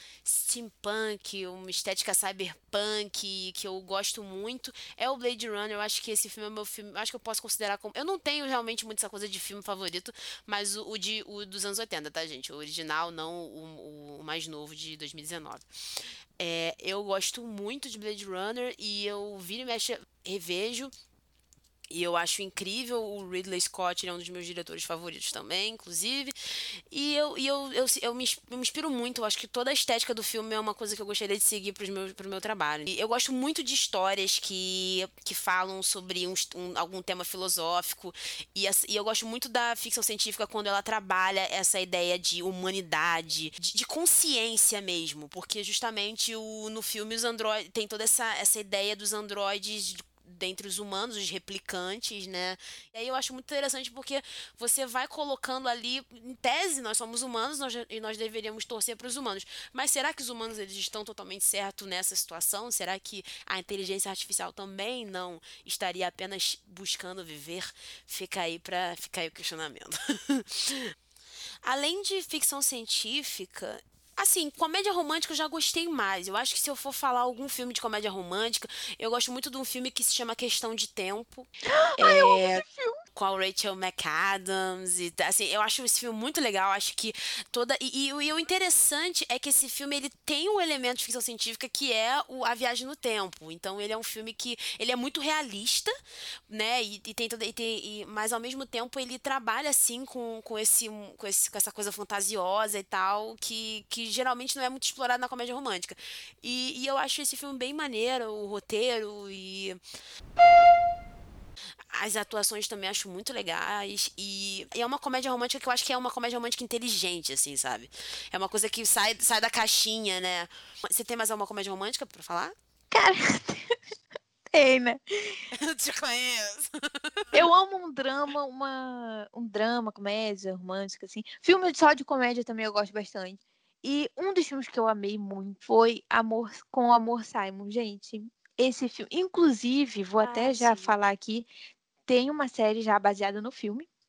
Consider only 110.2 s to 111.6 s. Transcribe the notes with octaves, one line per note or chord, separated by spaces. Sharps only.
F5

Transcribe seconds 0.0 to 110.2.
steampunk, uma estética cyberpunk que eu gosto muito, é o Blade Runner. Eu acho que esse filme é meu filme, acho que eu posso considerar como, eu não tenho realmente muito essa coisa de filme favorito, mas o, o de o dos anos 80, tá, gente? O original, não o, o mais novo de 2019. É, eu gosto muito de Blade Runner e eu viro e mexe, revejo. E eu acho incrível o Ridley Scott, ele é um dos meus diretores favoritos também, inclusive. E eu, e eu, eu, eu, me, eu me inspiro muito, eu acho que toda a estética do filme é uma coisa que eu gostaria de seguir meus, pro meu trabalho. E eu gosto muito de histórias que, que falam sobre um, um- algum tema filosófico. E, e eu gosto muito da ficção científica quando ela trabalha essa ideia de humanidade, de, de consciência mesmo. Porque justamente o, no filme os androides tem toda essa, essa ideia dos androides dentre os humanos, os replicantes, né? E aí eu acho muito interessante porque você vai colocando ali, em tese, nós somos humanos nós- e nós deveríamos torcer para os humanos. Mas será que os humanos eles estão totalmente certos nessa situação? Será que a inteligência artificial também não estaria apenas buscando viver? Fica aí para ficar aí o questionamento. Além de ficção científica, assim, comédia romântica eu já gostei mais. Eu acho que se eu for falar algum filme de comédia romântica, eu gosto muito de um filme que se chama Questão de Tempo. É, com a Rachel McAdams e assim, eu acho esse filme muito legal, acho que toda e, e o- e o interessante é que esse filme ele tem um elemento de ficção científica que é o, a viagem no tempo. Então ele é um filme que ele é muito realista, né? E, e tem toda e tem, e- mas ao mesmo tempo ele trabalha assim com, com esse com esse com essa coisa fantasiosa e tal que, que geralmente não é muito explorado na comédia romântica. E, e eu acho esse filme bem maneiro, o roteiro e